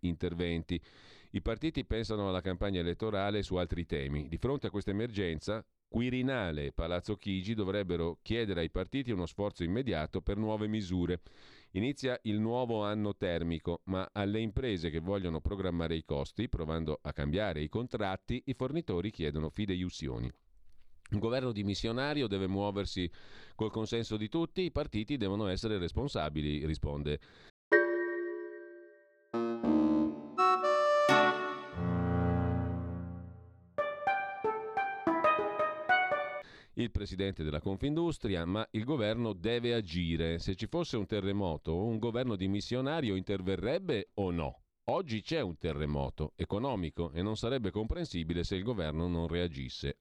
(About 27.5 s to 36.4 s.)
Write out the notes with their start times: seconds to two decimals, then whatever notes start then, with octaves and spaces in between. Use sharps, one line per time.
27.72 F4 G#4 D5 G6 A#6
29.33 A#2
29.63 D2 A#3 D#4
30.38 F#4 E6
30.63 D5
31.09 A3 D4 F#4
31.75 F2 A#2
33.78 D5
34.07 G5
34.44 A4
34.77 G5
35.07 E4
35.24 D#5
35.39 G#4
35.59 D#5
35.89 F#5
36.12 D5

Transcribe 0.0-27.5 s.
interventi. I partiti pensano alla campagna elettorale su altri temi. Di fronte a questa emergenza, Quirinale e Palazzo Chigi dovrebbero chiedere ai partiti uno sforzo immediato per nuove misure. Inizia il nuovo anno termico, ma alle imprese che vogliono programmare i costi, provando a cambiare i contratti, i fornitori chiedono fideiussioni. Un governo dimissionario deve muoversi col consenso di tutti, i partiti devono essere responsabili, risponde